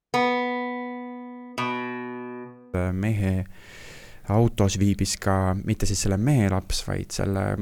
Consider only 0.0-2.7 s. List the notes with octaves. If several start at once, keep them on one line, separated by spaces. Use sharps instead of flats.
B3
B2